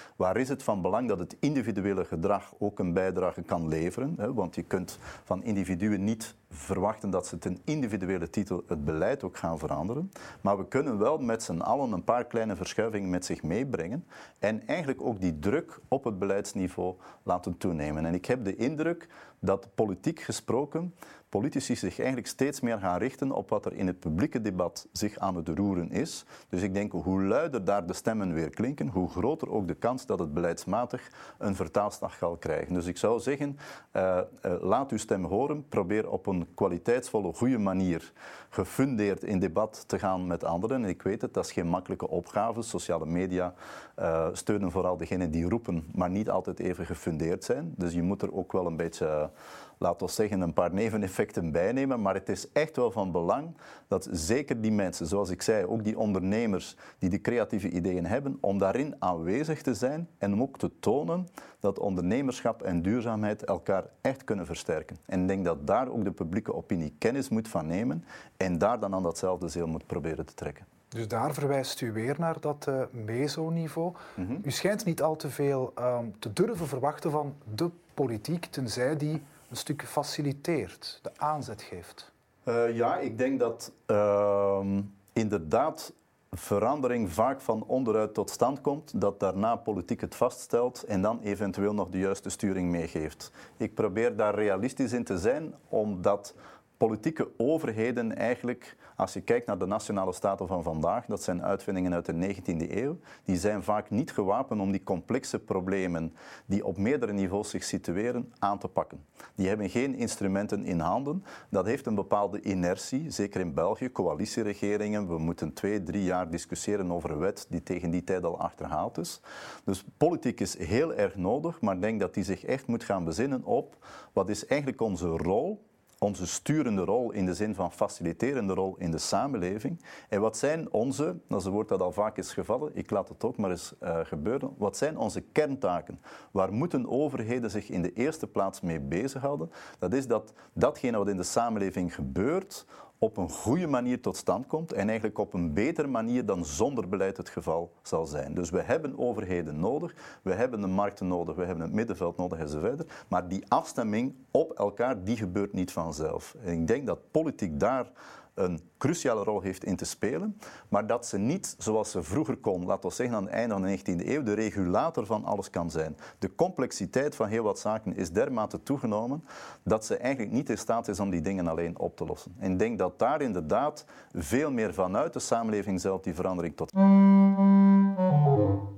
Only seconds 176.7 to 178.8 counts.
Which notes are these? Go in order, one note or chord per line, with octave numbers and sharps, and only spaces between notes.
G3
G3
F#3
D3
C#3
G#2
G2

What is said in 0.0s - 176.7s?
waar is het van belang dat het individuele gedrag ook een bijdrage kan leveren. Hè, want je kunt van individuen niet verwachten dat ze ten individuele titel het beleid ook gaan veranderen. Maar we kunnen wel met z'n allen een paar kleine verschuivingen met zich meebrengen en eigenlijk ook die druk op het beleidsniveau laten toenemen. En ik heb de indruk dat politiek gesproken politici zich eigenlijk steeds meer gaan richten op wat er in het publieke debat zich aan het roeren is. Dus ik denk, hoe luider daar de stemmen weer klinken, hoe groter ook de kans dat het beleidsmatig een vertaalslag zal krijgen. Dus ik zou zeggen, uh, uh, laat uw stem horen. Probeer op een kwaliteitsvolle, goede manier, gefundeerd in debat te gaan met anderen. En ik weet het, dat is geen makkelijke opgave. Sociale media uh, steunen vooral degenen die roepen, maar niet altijd even gefundeerd zijn. Dus je moet er ook wel een beetje laten we zeggen, een paar neveneffecten bijnemen. Maar het is echt wel van belang dat zeker die mensen, zoals ik zei, ook die ondernemers die de creatieve ideeën hebben, om daarin aanwezig te zijn en om ook te tonen dat ondernemerschap en duurzaamheid elkaar echt kunnen versterken. En ik denk dat daar ook de publieke opinie kennis moet van nemen en daar dan aan datzelfde zeel moet proberen te trekken. Dus daar verwijst u weer naar dat uh, meso-niveau. Mm U schijnt niet al te veel uh, te durven verwachten van de politiek, tenzij die een stuk faciliteert, de aanzet geeft? Uh, ja, ik denk dat uh, inderdaad verandering vaak van onderuit tot stand komt, dat daarna politiek het vaststelt en dan eventueel nog de juiste sturing meegeeft. Ik probeer daar realistisch in te zijn, omdat politieke overheden eigenlijk, als je kijkt naar de nationale staten van vandaag, dat zijn uitvindingen uit de 19e eeuw, die zijn vaak niet gewapend om die complexe problemen die op meerdere niveaus zich situeren aan te pakken. Die hebben geen instrumenten in handen. Dat heeft een bepaalde inertie, zeker in België, coalitieregeringen. We moeten twee, drie jaar discussiëren over een wet die tegen die tijd al achterhaald is. Dus politiek is heel erg nodig, maar ik denk dat die zich echt moet gaan bezinnen op wat is eigenlijk onze rol onze sturende rol in de zin van faciliterende rol in de samenleving. En wat zijn onze, dat is een woord dat al vaak is gevallen, ik laat het ook maar eens uh, gebeuren, wat zijn onze kerntaken? Waar moeten overheden zich in de eerste plaats mee bezighouden? Dat is dat datgene wat in de samenleving gebeurt, op een goede manier tot stand komt en eigenlijk op een betere manier dan zonder beleid het geval zal zijn. Dus we hebben overheden nodig, we hebben de markten nodig, we hebben het middenveld nodig enzovoort. Maar die afstemming op elkaar, die gebeurt niet vanzelf. En ik denk dat politiek daar een cruciale rol heeft in te spelen, maar dat ze niet, zoals ze vroeger kon, laten we zeggen aan het einde van de 19e eeuw, de regulator van alles kan zijn. De complexiteit van heel wat zaken is dermate toegenomen dat ze eigenlijk niet in staat is om die dingen alleen op te lossen. En ik denk dat daar inderdaad veel meer vanuit de samenleving zelf die verandering tot